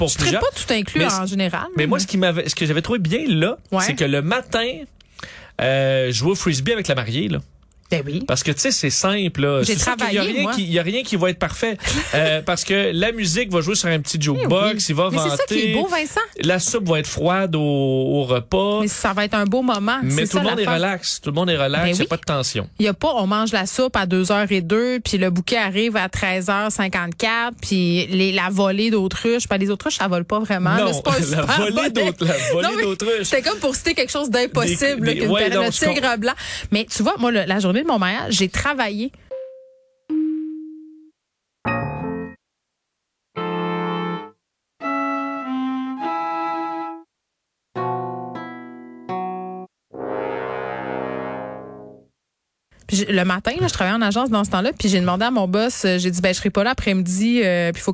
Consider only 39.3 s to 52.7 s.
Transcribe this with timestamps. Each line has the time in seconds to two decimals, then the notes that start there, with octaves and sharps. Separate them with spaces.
39.31 C5
40.10 D#4
41.65 A#1 A#2 C#5 D#6 A#6 D#7
41.82 D1
41.99 F2 A3
43.37 G#2 F3 A4
44.81 C#4 E5
45.44 C4
45.98 E4 G#5
47.76 B2 F3 F#4
48.35 E4
49.09 F#3
49.92 C2 G#2